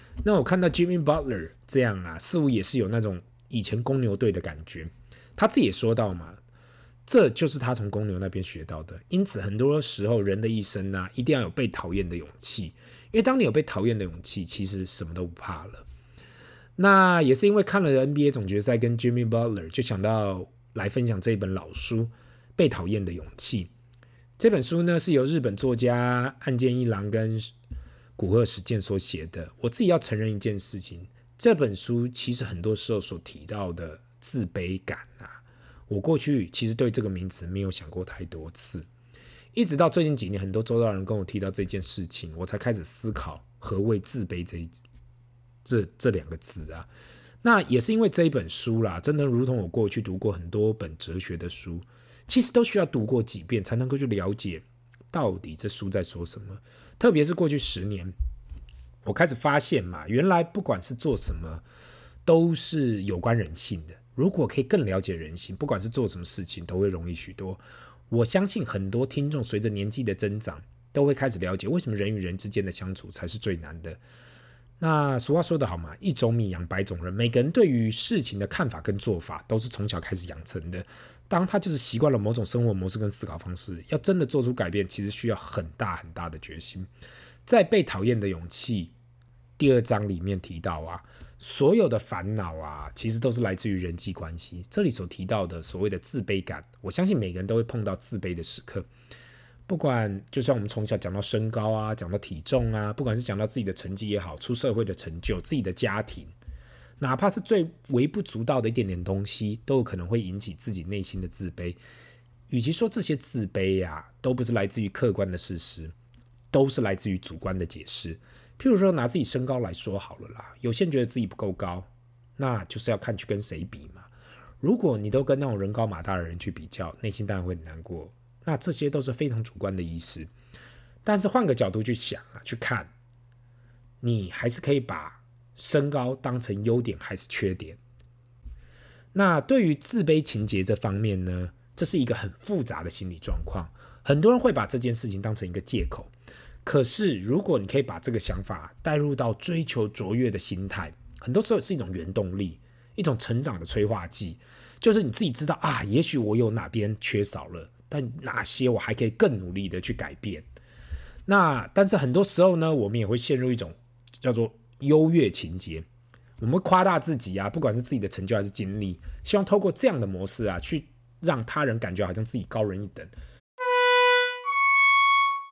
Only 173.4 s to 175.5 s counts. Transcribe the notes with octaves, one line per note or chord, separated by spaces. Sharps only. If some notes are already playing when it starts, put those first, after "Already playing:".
B4
C#6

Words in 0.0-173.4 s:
那我看到 Jimmy Butler 这样啊，似乎也是有那种以前公牛队的感觉。他自己也说到嘛，这就是他从公牛那边学到的。因此很多时候人的一生呢、啊，一定要有被讨厌的勇气。因为当你有被讨厌的勇气，其实什么都不怕了。那也是因为看了 NBA 总决赛跟 Jimmy Butler，就想到来分享这一本老书《被讨厌的勇气》。这本书呢是由日本作家岸见一郎跟古贺实健所写的。我自己要承认一件事情，这本书其实很多时候所提到的自卑感啊，我过去其实对这个名词没有想过太多次。一直到最近几年，很多周遭人跟我提到这件事情，我才开始思考何谓自卑这一这这两个字啊。那也是因为这一本书啦，真的如同我过去读过很多本哲学的书，其实都需要读过几遍才能够去了解到底这书在说什么。特别是过去十年，我开始发现嘛，原来不管是做什么，都是有关人性的。如果可以更了解人性，不管是做什么事情，都会容易许多。我相信很多听众随着年纪的增长，都会开始了解为什么人与人之间的相处才是最难的。那俗话说得好嘛，一种米养百种人。每个人对于事情的看法跟做法，都是从小开始养成的。当他就是习惯了某种生活模式跟思考方式，要真的做出改变，其实需要很大很大的决心。在被讨厌的勇气第二章里面提到啊。所有的烦恼啊，其实都是来自于人际关系。这里所提到的所谓的自卑感，我相信每个人都会碰到自卑的时刻。不管就像我们从小讲到身高啊，讲到体重啊，不管是讲到自己的成绩也好，出社会的成就，自己的家庭，哪怕是最微不足道的一点点东西，都有可能会引起自己内心的自卑。与其说这些自卑呀、都不是来自于客观的事实，都是来自于主观的解释。譬如说，拿自己身高来说好了啦，有些人觉得自己不够高，那就是要看去跟谁比嘛。如果你都跟那种人高马大的人去比较，内心当然会很难过。那这些都是非常主观的意思。但是换个角度去想啊，去看，你还是可以把身高当成优点还是缺点。那对于自卑情节这方面呢，这是一个很复杂的心理状况。很多人会把这件事情当成一个借口。可是如果你可以把这个想法带入到追求卓越的心态，很多时候是一种原动力，一种成长的催化剂。就是你自己知道啊，也许我有哪边缺少了，但哪些我还可以更努力的去改变。那但是很多时候呢，我们也会陷入一种叫做优越情节，我们夸大自己啊，不管是自己的成就还是经历，希望透过这样的模式啊，去让他人感觉好像自己高人一等。